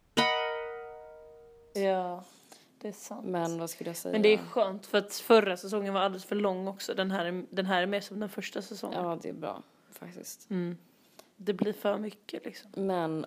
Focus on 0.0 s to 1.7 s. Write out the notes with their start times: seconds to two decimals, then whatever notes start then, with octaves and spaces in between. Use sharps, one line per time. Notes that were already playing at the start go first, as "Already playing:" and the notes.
0.17 A#4 D#5 F#5 B5